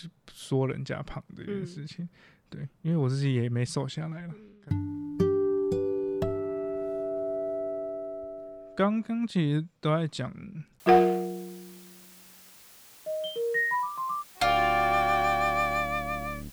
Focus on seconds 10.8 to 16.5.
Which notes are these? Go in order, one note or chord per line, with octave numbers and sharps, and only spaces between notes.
F#3 F4 A#4 F#5
D#5
G7
A#4
A#6
B5
D6
C6
D6
D1 F4 F#4 D5 G5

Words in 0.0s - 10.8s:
说人家胖这件事情，对，因为我自己也没瘦下来了。刚刚其实都在讲